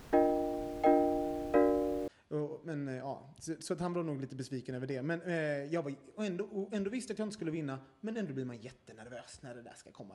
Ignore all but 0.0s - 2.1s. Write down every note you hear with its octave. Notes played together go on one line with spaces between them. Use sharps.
D4 F4 A#4 D#5 G5
D4 F4 A#4 D#5 G5
D4 F#4 A#4 D5 F5